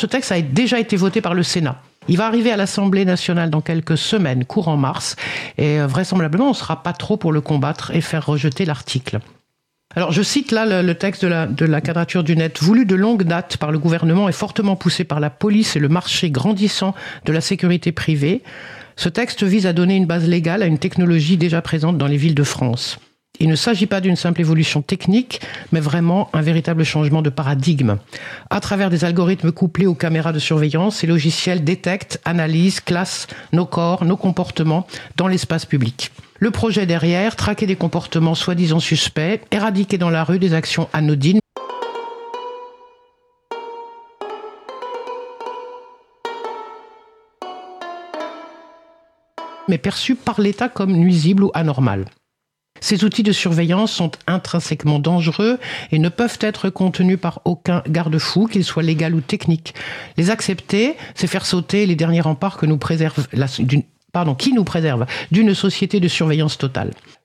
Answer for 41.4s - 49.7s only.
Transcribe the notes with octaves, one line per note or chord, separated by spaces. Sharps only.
C5
B4
A#4
A#4
B4
A#4
G#4
A4
C5
B4
A#4
B4
A#4
B4
A#4
A4
F#4
F4
D#4
E4
E4